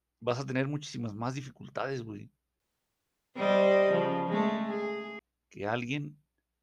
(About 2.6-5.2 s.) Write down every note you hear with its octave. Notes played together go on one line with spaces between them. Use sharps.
G3 C5 D#5
C#3 F3
G#3 A3
G#4